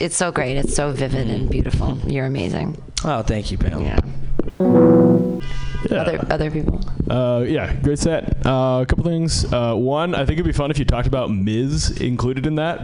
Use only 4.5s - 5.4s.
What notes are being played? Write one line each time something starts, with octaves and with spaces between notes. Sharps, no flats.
A#2 E3 F#3 B3